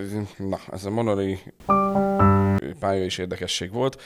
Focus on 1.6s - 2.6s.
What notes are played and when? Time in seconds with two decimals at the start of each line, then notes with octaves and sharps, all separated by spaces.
1.69 G3 D6
1.95 G3
2.19 G2 E6